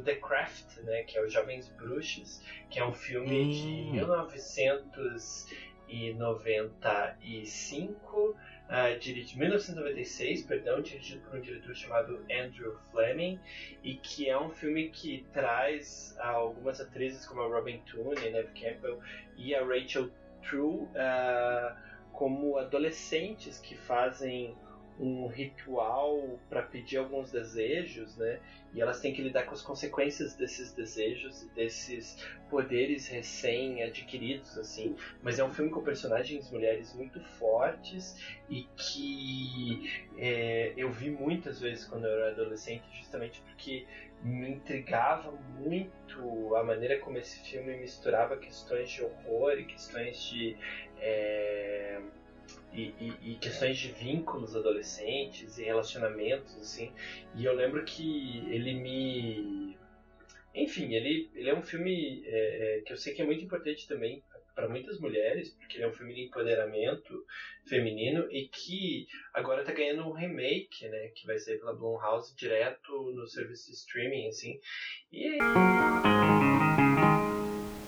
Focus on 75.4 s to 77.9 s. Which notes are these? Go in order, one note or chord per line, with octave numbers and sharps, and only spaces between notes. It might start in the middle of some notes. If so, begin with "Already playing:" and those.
Already playing: A#3 G#4
F#3
D#4
G#2 G#3
D#3
G#3
C#3
D#4
D#3
C#3 G#4
D#3
G#3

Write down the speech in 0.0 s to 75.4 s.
The Craft, né, que é o Jovens Bruxas, que é um filme hum. de 1995 uh, dirigido 1996, perdão, dirigido por um diretor chamado Andrew Fleming, e que é um filme que traz algumas atrizes como a Robin Tooney, Neve Campbell e a Rachel True uh, como adolescentes que fazem um ritual para pedir alguns desejos, né? E elas têm que lidar com as consequências desses desejos e desses poderes recém-adquiridos, assim. Mas é um filme com personagens mulheres muito fortes e que é, eu vi muitas vezes quando eu era adolescente, justamente porque me intrigava muito a maneira como esse filme misturava questões de horror e questões de é, e, e, e, questões de vínculos adolescentes e relacionamentos, assim. E eu lembro que ele me. Enfim, ele, ele é um filme é, é, que eu sei que é muito importante também para muitas mulheres, porque ele é um filme de empoderamento feminino e que agora está ganhando um remake, né, que vai sair pela Blumhouse direto no serviço de streaming, assim. E